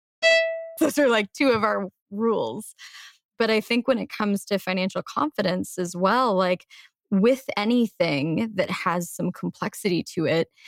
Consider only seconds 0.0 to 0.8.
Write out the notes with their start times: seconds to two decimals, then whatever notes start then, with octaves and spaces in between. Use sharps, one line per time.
0.23 E5